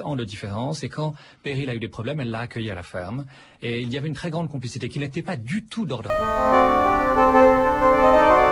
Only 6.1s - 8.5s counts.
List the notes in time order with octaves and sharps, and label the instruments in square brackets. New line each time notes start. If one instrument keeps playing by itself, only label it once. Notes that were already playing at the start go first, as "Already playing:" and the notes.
Already playing: [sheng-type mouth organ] D#5
A3
C4
F#4 D5
D4
G4
C4
C4 A4
C4 A4
C5
A4
D4
C4 C5
D5
A4
D#5
D#4 D#5
D5
F#4 C5
D5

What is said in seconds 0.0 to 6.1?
ans de différence et quand Beryl a eu des problèmes, elle l'a accueillie à la ferme et il y avait une très grande complicité qui n'était pas du tout d'ordre